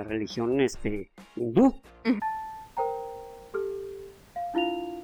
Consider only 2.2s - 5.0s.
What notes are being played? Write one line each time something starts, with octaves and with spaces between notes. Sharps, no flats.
A5 A6
A#4 C5 G5 A#5
G4 A4 F6
F5
D4 E4 F4 F5 F7